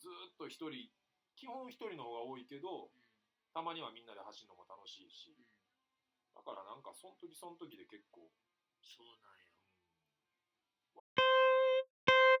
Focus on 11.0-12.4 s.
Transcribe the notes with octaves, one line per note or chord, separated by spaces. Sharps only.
C5
C5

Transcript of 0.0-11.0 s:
ずっと一人基本一人の方が多いけどたまにはみんなで走るのも楽しいしうんだからなんかその時その時で結構、そうなんやうん。